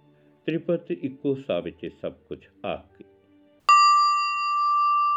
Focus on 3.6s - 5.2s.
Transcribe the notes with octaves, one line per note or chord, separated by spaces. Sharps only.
D6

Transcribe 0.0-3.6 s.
ਤ੍ਰਿਪਤ ਇੱਕੋ ਸਾਹ ਵਿੱਚ ਇਹ ਸਭ ਕੁਝ ਆਖ ਕੇ